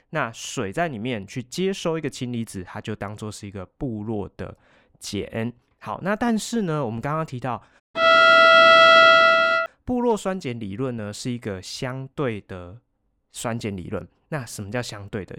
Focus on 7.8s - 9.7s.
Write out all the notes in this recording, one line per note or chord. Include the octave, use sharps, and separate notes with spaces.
E5 F6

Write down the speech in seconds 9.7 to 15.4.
布洛酸碱理论呢，是一个相对的酸碱理论。那什么叫相对的？